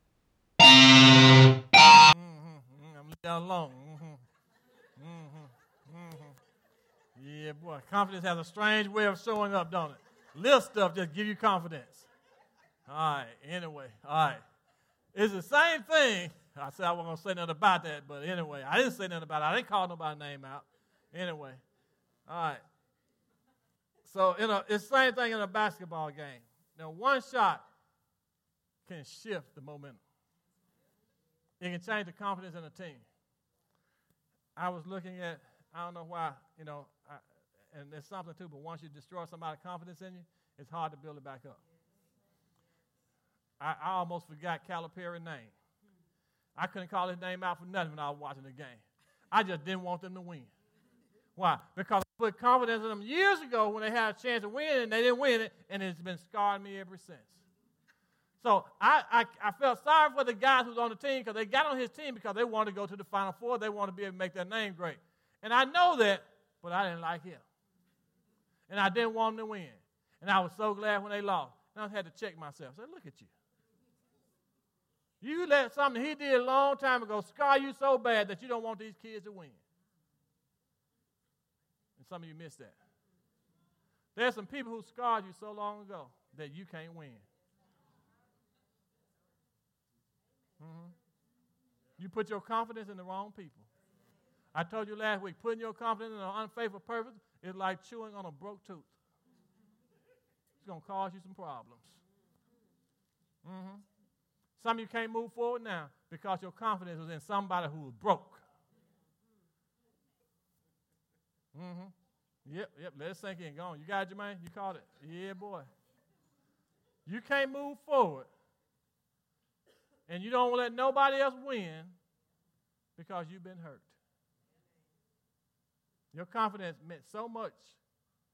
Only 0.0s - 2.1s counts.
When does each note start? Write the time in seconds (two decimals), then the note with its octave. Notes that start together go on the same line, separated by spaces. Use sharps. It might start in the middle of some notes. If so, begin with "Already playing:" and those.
0.60 C3 A#5
1.74 G5 A#5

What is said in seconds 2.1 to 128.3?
Mm-hmm, mm-hmm. I'm that alone. Mm-hmm. Mm-hmm. Mm-hmm. Yeah, boy. Confidence has a strange way of showing up, don't it? Little stuff just give you confidence. All right. Anyway, all right. It's the same thing. I said I wasn't going to say nothing about that, but anyway, I didn't say nothing about it. I didn't call nobody's name out. Anyway, all right. So in a, it's the same thing in a basketball game. Now, one shot can shift the momentum. It can change the confidence in a team. I was looking at, I don't know why, you know, I, and there's something too, but once you destroy somebody's confidence in you, it's hard to build it back up. I, I almost forgot Calipari's name. I couldn't call his name out for nothing when I was watching the game. I just didn't want them to win. Why? Because I put confidence in them years ago when they had a chance to win and they didn't win it, and it's been scarring me ever since. So I, I, I, felt sorry for the guys who was on the team because they got on his team because they wanted to go to the Final Four. They wanted to be able to make their name great. And I know that, but I didn't like him. And I didn't want him to win. And I was so glad when they lost. And I had to check myself. I said, look at you. You let something he did a long time ago scar you so bad that you don't want these kids to win. And some of you missed that. There's some people who scarred you so long ago that you can't win. Mm-hmm. You put your confidence in the wrong people. I told you last week, putting your confidence in an unfaithful person is like chewing on a broke tooth. It's going to cause you some problems. Mm-hmm. Some of you can't move forward now because your confidence was in somebody who was broke. Mm-hmm. Yep, yep. Let it sink in. Go on. You got it, Jermaine? You caught it? Yeah, boy. You can't move forward and you don't let nobody else win because you've been hurt. Your confidence meant so much,